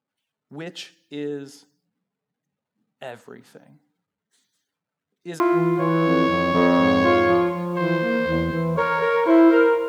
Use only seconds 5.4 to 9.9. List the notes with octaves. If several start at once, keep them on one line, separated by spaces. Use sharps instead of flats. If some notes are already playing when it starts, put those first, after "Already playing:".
Already playing: E4 F4
E3
E3 C#5
F2
F2
F2
G#2
F4
F3
F3
E3 C5
A#3
E2
E3
A#4 C#5
A#4
E4 C5
A#4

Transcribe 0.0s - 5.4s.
which is everything. Is